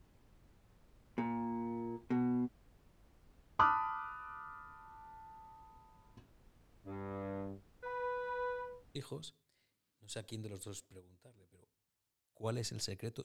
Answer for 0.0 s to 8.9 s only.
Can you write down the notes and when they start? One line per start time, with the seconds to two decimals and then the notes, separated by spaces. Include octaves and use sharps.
1.18 A#2
2.10 B2
3.59 A5 B5 D6 D#6 F6 F#6
6.87 G2
7.83 B4